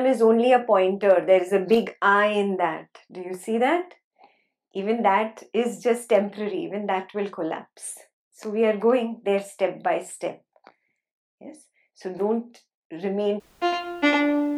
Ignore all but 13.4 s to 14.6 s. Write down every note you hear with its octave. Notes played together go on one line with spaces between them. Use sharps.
F4
D4